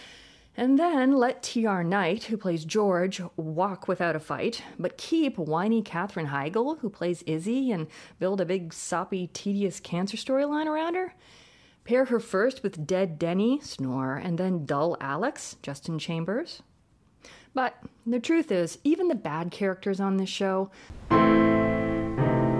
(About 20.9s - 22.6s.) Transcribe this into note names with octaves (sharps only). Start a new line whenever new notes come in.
A2 E3 A3 C4 C6
C3 E3 A3 D#4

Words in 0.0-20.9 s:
And then let T.R. Knight, who plays George, walk without a fight, but keep whiny Katherine Heigl, who plays Izzie, and build a big, soppy, tedious cancer storyline around her? Pair her first with dead Denny, Snore, and then dull Alex, Justin Chambers? But the truth is, even the bad characters on this show